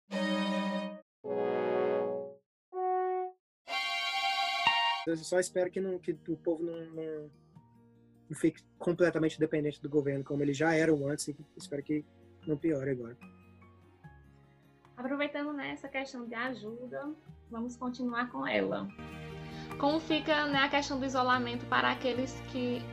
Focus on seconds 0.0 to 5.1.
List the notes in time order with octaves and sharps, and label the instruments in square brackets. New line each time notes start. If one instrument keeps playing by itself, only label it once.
[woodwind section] F#3 G3 [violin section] D#4 C#5 D#5
[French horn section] G#2 B2 F#3 G#4 C#5
[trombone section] F#4
[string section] F5 G5 C#6
[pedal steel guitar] A#5